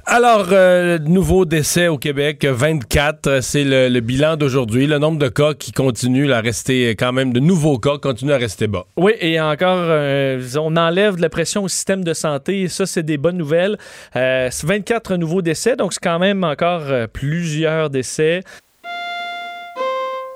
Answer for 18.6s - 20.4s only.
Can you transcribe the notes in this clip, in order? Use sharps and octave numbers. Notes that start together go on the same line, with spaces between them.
F5
C5